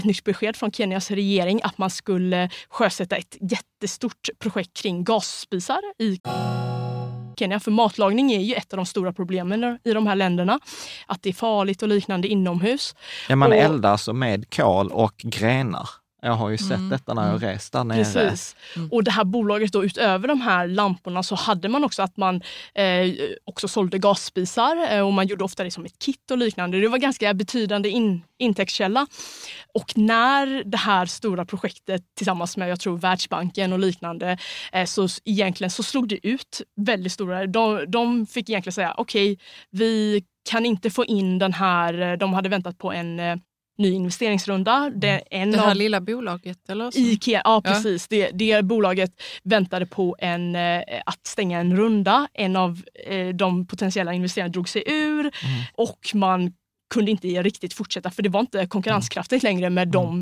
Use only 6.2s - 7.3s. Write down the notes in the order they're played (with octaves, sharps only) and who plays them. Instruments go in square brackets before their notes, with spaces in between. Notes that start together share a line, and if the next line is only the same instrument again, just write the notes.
[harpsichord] B2 E3 F3 G#3 C#4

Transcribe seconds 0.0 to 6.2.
nytt besked från Kenias regering att man skulle sjösätta ett jättestort projekt kring gasspisar i